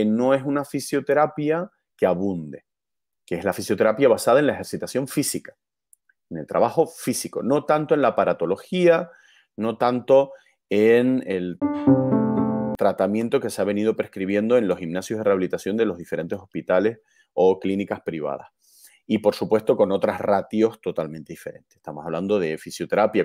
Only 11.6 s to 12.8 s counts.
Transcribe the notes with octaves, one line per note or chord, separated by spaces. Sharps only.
D4
C3
A3
A3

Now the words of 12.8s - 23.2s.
tratamiento que se ha venido prescribiendo en los gimnasios de rehabilitación de los diferentes hospitales o clínicas privadas. Y por supuesto con otras ratios totalmente diferentes. Estamos hablando de fisioterapia